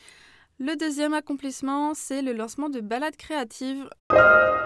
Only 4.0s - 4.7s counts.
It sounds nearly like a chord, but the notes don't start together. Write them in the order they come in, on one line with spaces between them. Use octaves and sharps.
D#6 C5 D#5 F6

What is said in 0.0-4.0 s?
Le deuxième accomplissement, c'est le lancement de Balade Créative.